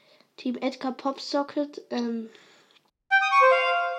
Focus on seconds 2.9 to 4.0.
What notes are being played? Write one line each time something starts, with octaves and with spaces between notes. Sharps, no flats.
G5
D#6
C#6
C5
F5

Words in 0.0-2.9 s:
Team Edgar Pop Socket ähm,